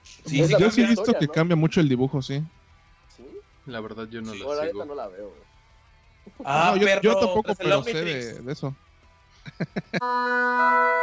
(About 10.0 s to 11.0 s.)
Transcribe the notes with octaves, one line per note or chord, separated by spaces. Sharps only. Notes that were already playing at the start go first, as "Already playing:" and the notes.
Already playing: B3
B4
E5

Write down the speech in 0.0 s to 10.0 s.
Sí, sí, la Yo sí he visto historia, que ¿no? cambia mucho el dibujo, sí. ¿Sí? La verdad yo no Sí, la sigo. neta no la veo, güey. Ah, No, yo, perro, yo tampoco, es el pero sé de, de eso.